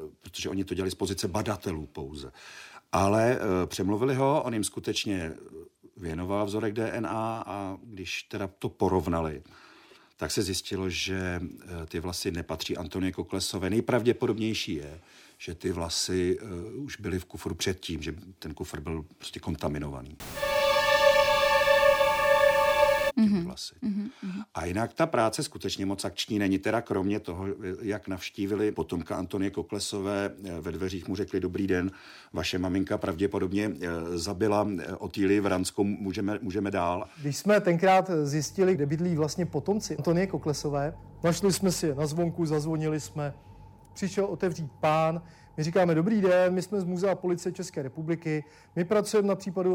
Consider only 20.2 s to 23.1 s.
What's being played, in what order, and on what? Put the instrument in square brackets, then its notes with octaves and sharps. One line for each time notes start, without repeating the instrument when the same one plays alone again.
[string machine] C#5 D5 A5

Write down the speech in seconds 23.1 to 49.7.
těmi mm-hmm. vlasy. Mm-hmm. A jinak ta práce skutečně moc akční není, teda kromě toho, jak navštívili potomka Antonie Koklesové, eh, ve dveřích mu řekli dobrý den, vaše maminka pravděpodobně uh, zabila Otýlii Vranskou, můžeme, můžeme dál. Když jsme tenkrát zjistili, kde bydlí vlastně potomci Antonie Koklesové, našli jsme si na zvonku, zazvonili jsme, přišel otevřít pán, my říkáme, dobrý den, my jsme z Muzea policie České republiky, my pracujeme na případu